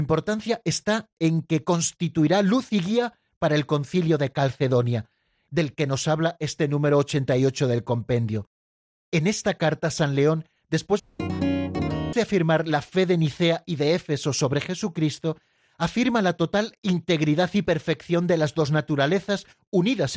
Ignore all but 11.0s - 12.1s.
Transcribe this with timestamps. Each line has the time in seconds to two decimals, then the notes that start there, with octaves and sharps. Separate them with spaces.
11.19 F#2 D#3 F#3 F4
11.30 F#4
11.41 C#4 F4
11.74 D#2 D#3 A3 C#4 F#4
11.82 F4
11.90 D#4 F#4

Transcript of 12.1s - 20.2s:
de afirmar la fe de Nicea y de Éfeso sobre Jesucristo, afirma la total integridad y perfección de las dos naturalezas unidas